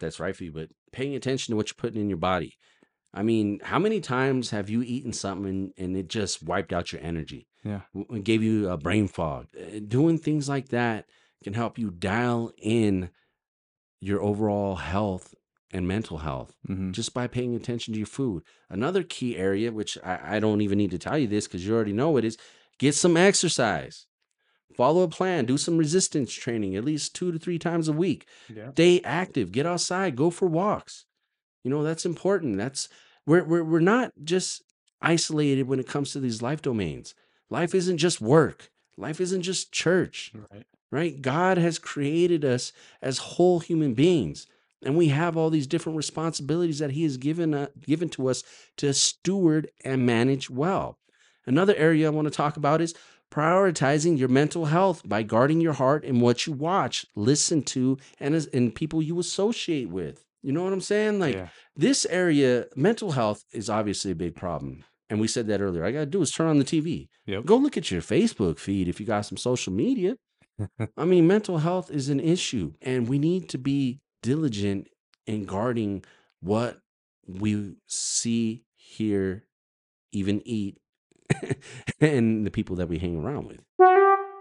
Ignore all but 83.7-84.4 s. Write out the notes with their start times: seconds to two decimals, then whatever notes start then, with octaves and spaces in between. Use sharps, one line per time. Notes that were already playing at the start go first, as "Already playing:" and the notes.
83.79 F#4
83.96 G4